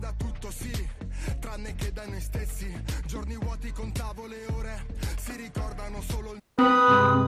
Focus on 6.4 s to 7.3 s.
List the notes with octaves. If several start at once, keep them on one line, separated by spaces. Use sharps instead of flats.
C4 B4 D#6
G2 C3 G#3